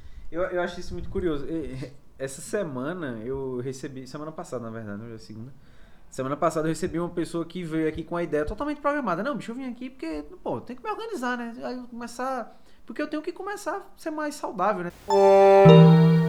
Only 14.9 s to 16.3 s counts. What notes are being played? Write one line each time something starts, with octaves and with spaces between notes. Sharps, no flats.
G3 A5
E3 A#4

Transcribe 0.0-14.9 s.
Eu, eu acho isso muito curioso. Essa semana eu recebi, semana passada na verdade, hoje é segunda. Semana passada eu recebi uma pessoa que veio aqui com a ideia totalmente programada. Não, bicho, eu vim aqui porque, pô, tem que me organizar, né? Aí eu começar. Porque eu tenho que começar a ser mais saudável, né?